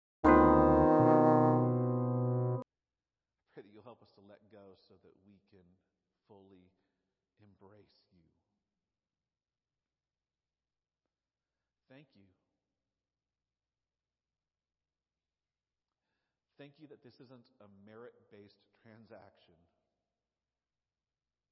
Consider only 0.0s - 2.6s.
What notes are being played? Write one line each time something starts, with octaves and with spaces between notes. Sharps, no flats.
D2 D#3 B3 C4 D#4 F4 C5
B2